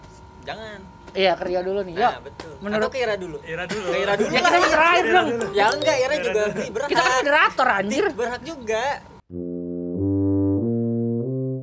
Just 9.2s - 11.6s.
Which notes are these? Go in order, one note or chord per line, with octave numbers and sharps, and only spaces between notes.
F2
G2
A#2
C3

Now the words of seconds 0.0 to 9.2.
Jangan. iya ke Rio dulu nih yuk Nah, betul. menurut- Atau ke Ira dulu. Ira dulu. Ke Ira dulu. ya kita terakhir dong Ya enggak, Ira juga berhak. kita kan moderator anjir Berhak juga.